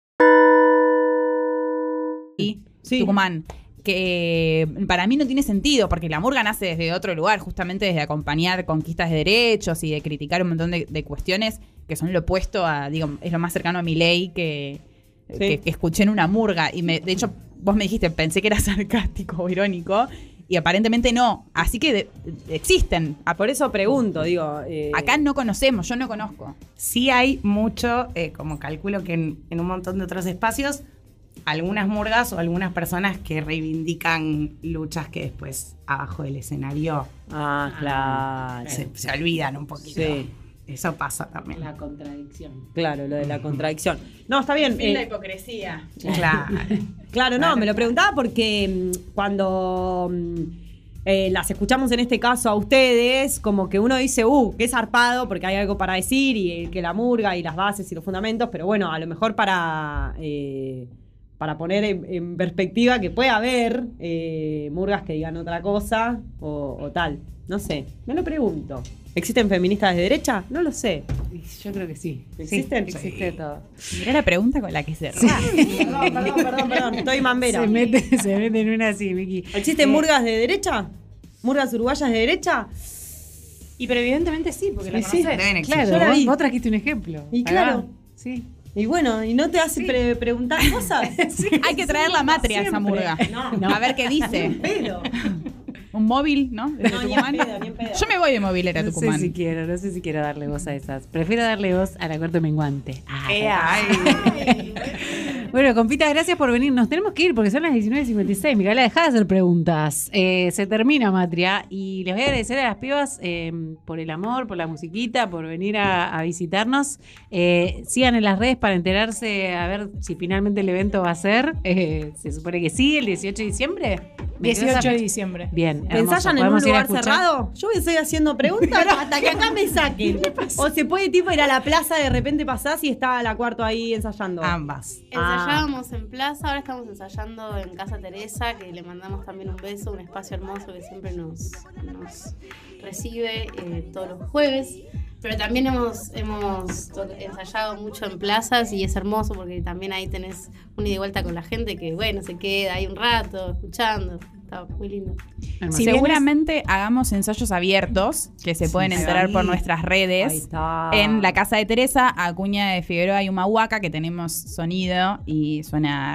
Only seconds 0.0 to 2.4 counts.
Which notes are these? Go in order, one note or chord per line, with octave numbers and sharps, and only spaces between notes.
D#4 B4 B5 A6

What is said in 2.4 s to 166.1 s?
ESI, Sí. Tucumán, que para mí no tiene sentido, porque la murga nace desde otro lugar, justamente desde acompañar conquistas de derechos y de criticar un montón de, de cuestiones que son lo opuesto a, digo, es lo más cercano a mi ley que, que, que escuché en una murga. Y me, de hecho, vos me dijiste, pensé que era sarcástico o irónico, y aparentemente no. Así que de- de- existen. Ah, por eso pregunto, digo. eh, Acá no conocemos, yo no conozco. Sí hay mucho, eh, como calculo que en, en un montón de otros espacios, algunas murgas o algunas personas que reivindican luchas que después abajo del escenario Ah, claro. se, se olvidan un poquito. Sí. Eso pasa también. La contradicción. Claro, lo de la contradicción. No, está bien. eh, hipocresía. Claro. Claro, no, me lo preguntaba porque mm, cuando mm, eh, las escuchamos en este caso a ustedes, como que uno dice, uh, qué zarpado, porque hay algo para decir, y eh, que la murga y las bases y los fundamentos, pero bueno, a lo mejor para, eh, para poner en, en perspectiva que puede haber eh, murgas que digan otra cosa o, o tal. No sé, me lo pregunto. ¿Existen feministas de derecha? No lo sé. Yo creo que sí. ¿Existen? Sí, existe todo. Mirá la pregunta con la que se Perdón, perdón, perdón, perdón, estoy mambera. Se mete, se mete en una así, Miki. ¿Existen Eh, murgas de derecha? ¿Murgas uruguayas de derecha? Y pero evidentemente sí, porque la sí. Claro, vos, vos trajiste un ejemplo. Y claro. Sí. Y bueno, ¿y no te hace pre- preguntar cosas? Hay que traer la matria a esa murga. No. A ver qué dice. Pero. Un móvil, ¿no? Desde No, Tucumán. pedo, ni en pedo. Yo me voy de movilera a No Tucumán. sé si quiero, no sé si quiero darle voz a esas. Prefiero darle voz a la cuarta menguante. Ah, Bueno, compita, gracias por venir. Nos tenemos que ir porque son las 19.56. Micaela, dejá de hacer preguntas. Eh, se termina Matria y les voy a agradecer a las pibas eh, por el amor, por la musiquita, por venir a, a visitarnos. Eh, sigan en las redes para enterarse a ver si finalmente el evento va a ser. Eh, se supone que sí, el 18 de diciembre. ¿Me quedó 18 de diciembre. Bien. ¿Ensayan en un ¿Podemos ir a lugar cerrado? Yo voy a seguir haciendo preguntas hasta que acá me saquen. O se puede tipo ir a la plaza, de repente pasás y está la cuarto ahí ensayando. Ambas. Ensayábamos en plaza, ahora estamos ensayando en Casa Teresa, que le mandamos también un beso, un espacio hermoso que siempre nos, nos recibe eh, todos los jueves. Pero también hemos, hemos ensayado mucho en plazas y es hermoso porque también ahí tenés un ida y vuelta con la gente que, bueno, se queda ahí un rato escuchando. Está muy lindo. Si bien Seguramente hagamos ensayos abiertos que se pueden Sí, enterar por nuestras Ahí redes. está. En la casa de Teresa, Acuña de Figueroa y Humahuaca, que tenemos sonido y suena